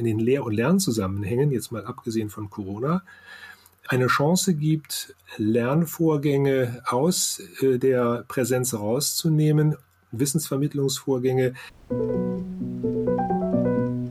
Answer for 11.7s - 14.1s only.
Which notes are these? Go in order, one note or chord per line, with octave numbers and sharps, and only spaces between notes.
B2 B4
A4
B4
F#3
F#3
B2
B2 A4
A4
F#3 B4
G5
F#3 G5
E5
B2 D5
B4
B2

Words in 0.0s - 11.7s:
den Lehr- und Lernzusammenhängen, jetzt mal abgesehen von Corona, eine Chance gibt, Lernvorgänge aus äh, der Präsenz rauszunehmen, Wissensvermittlungsvorgänge,